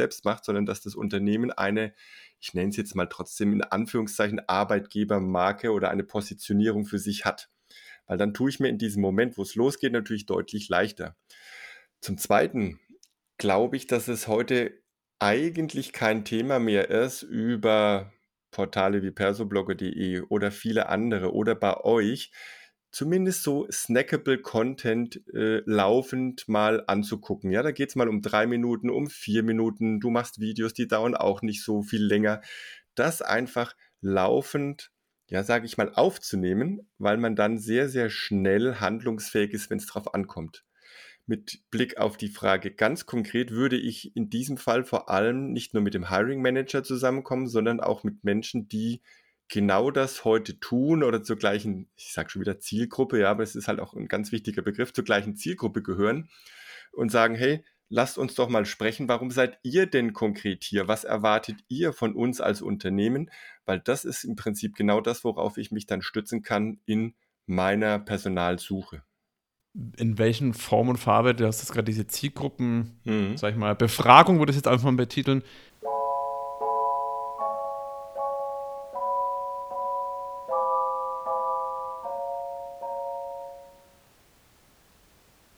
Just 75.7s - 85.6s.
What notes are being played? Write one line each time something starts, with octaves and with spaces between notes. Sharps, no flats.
A4 C#5 F5 G#5 B5
A4 C#5 F5 G#5 B5
C#5 E5 G#5 C#6
C#5 E5 G#5 C#6
C#5 F#5 B5
C#5 F#5 B5
C5 E5 G#5 B5 D6
C5 E5 G#5 B5 D6
C#5 F5 A#5
C#5 F5 A#5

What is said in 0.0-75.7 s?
selbst macht, sondern dass das Unternehmen eine, ich nenne es jetzt mal trotzdem in Anführungszeichen Arbeitgebermarke oder eine Positionierung für sich hat. Weil dann tue ich mir in diesem Moment, wo es losgeht, natürlich deutlich leichter. Zum Zweiten glaube ich, dass es heute eigentlich kein Thema mehr ist, über Portale wie persoblogger.de oder viele andere oder bei euch zumindest so snackable Content äh, laufend mal anzugucken. Ja, da geht es mal um drei Minuten, um vier Minuten. Du machst Videos, die dauern auch nicht so viel länger. Das einfach laufend, ja, sage ich mal, aufzunehmen, weil man dann sehr, sehr schnell handlungsfähig ist, wenn es drauf ankommt. Mit Blick auf die Frage ganz konkret würde ich in diesem Fall vor allem nicht nur mit dem Hiring Manager zusammenkommen, sondern auch mit Menschen, die genau das heute tun oder zur gleichen, ich sage schon wieder Zielgruppe, ja, aber es ist halt auch ein ganz wichtiger Begriff, zur gleichen Zielgruppe gehören und sagen, hey, lasst uns doch mal sprechen, warum seid ihr denn konkret hier? Was erwartet ihr von uns als Unternehmen? Weil das ist im Prinzip genau das, worauf ich mich dann stützen kann in meiner Personalsuche. In welchen Form und Farbe, du hast jetzt gerade diese Zielgruppen, mhm. sag ich mal, Befragung würde ich jetzt einfach mal betiteln,